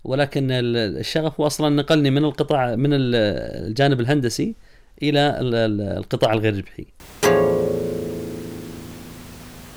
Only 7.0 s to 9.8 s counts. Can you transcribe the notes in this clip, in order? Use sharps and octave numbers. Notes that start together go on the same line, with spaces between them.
E2 A2 F3 D4 C#5 F5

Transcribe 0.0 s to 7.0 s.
ولكن ال- الشغف هو أصلا نقلني من القطاع من ال- الجانب الهندسي إلى ال- ال- القطاع الغير ربحي.